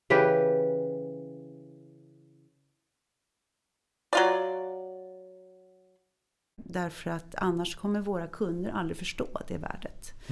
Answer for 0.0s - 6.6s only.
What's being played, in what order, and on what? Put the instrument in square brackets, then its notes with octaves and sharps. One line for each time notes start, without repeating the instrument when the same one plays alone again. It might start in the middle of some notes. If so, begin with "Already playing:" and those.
[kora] C#3 E3 G4 B4
[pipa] F#3 F4 D5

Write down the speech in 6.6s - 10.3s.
Därför att annars kommer våra kunder aldrig förstå det värdet.